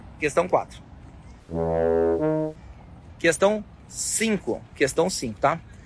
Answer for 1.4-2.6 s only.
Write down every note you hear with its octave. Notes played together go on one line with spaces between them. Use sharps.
E2
D#3